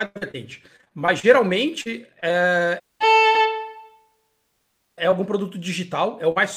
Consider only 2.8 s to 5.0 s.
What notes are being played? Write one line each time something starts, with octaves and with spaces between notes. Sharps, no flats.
A4